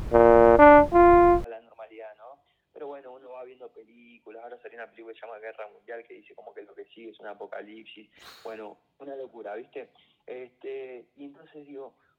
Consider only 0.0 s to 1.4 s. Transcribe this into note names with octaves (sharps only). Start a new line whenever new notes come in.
A#2
D4
F4